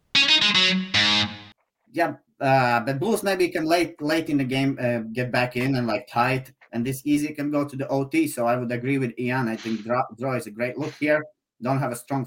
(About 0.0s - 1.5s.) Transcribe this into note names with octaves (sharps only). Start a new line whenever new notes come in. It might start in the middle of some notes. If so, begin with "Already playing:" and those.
C#4
D#4
G#3
F#3
G#2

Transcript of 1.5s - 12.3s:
yeah, uh, but Blues maybe can late late in the game uh, get back in and like tight, and this easy can go to the OT. So I would agree with Ian. I think draw, draw is a great look here. Don't have a strong